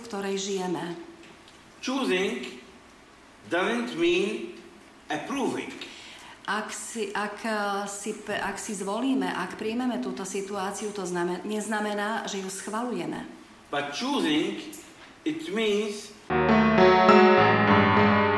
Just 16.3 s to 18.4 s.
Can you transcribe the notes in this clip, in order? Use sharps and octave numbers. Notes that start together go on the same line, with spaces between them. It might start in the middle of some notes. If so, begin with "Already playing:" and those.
Already playing: D#2 F#3
A3
F#3
G#3 E6
A1
G2
G#3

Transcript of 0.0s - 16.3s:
ktorej žijeme. Choosing doesn't mean approving. Ak si, ak, eh, si, ak si zvolíme, ak príjmeme túto situáciu, to znamen- neznamená, že ju schvalujeme. But choosing, it means